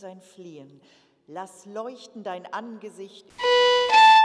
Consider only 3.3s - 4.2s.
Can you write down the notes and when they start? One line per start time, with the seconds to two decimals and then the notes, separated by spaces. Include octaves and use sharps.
3.41 B4
3.91 A5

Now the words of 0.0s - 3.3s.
sein Flehen. Lass leuchten dein Angesicht